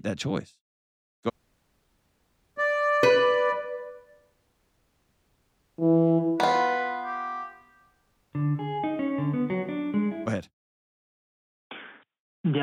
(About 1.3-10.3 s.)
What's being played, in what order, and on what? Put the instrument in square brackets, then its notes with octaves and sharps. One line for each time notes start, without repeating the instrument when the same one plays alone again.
[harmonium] D5
[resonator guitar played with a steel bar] B4
[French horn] E3
[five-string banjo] B3 F4 [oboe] B4
[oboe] G4
[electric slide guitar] D3
G#4
D#4
C#4
D3
B3
F#3
D4
G#3
E4